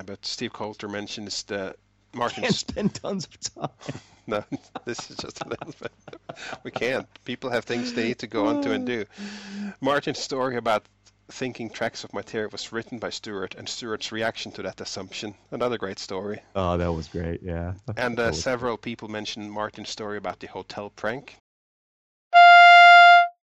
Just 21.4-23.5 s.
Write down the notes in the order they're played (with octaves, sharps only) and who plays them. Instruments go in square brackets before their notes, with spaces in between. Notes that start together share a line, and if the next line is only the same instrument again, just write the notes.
[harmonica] F5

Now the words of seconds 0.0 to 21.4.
But Steve Coulter mentions the Martin. Can't spend tons of time. no, this is just a little bit. We can't. People have things they need to go on to and do. Martin's story about thinking tracks of material was written by Stuart and Stuart's reaction to that assumption. Another great story. Oh, that was great. Yeah. And uh, several people mentioned Martin's story about the hotel prank.